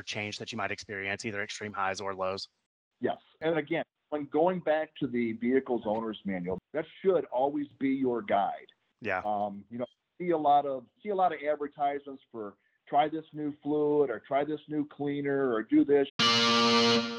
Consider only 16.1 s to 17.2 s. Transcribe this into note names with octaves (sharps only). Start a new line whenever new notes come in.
A#3 D5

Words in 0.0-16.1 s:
change that you might experience, either extreme highs or lows. Yes, and again, when going back to the vehicle's owner's manual, that should always be your guide. Yeah. Um, you know, see a lot of see a lot of advertisements for try this new fluid or try this new cleaner or do this.